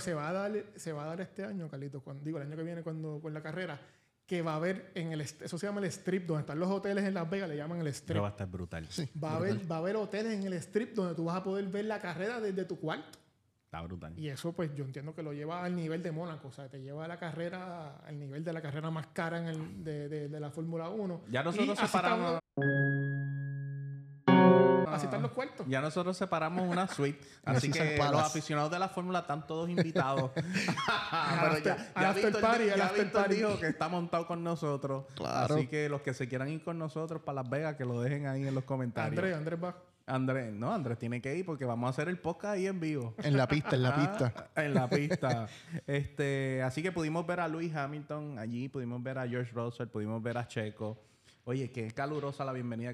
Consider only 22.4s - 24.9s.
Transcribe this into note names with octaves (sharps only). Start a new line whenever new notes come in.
C#3 G#6
C3 F#3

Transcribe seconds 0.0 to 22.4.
se va a dar, se va a dar este año, Carlitos, cuando, digo, el año que viene cuando con la carrera, que va a haber en el eso se llama el strip donde están los hoteles en Las Vegas le llaman el strip va a estar brutal va a haber va a haber hoteles en el strip donde tú vas a poder ver la carrera desde tu cuarto brutal. Y eso, pues, yo entiendo que lo lleva al nivel de Mónaco. O sea, te lleva a la carrera, al nivel de la carrera más cara en el, de, de, la Fórmula 1. Ya nosotros separamos.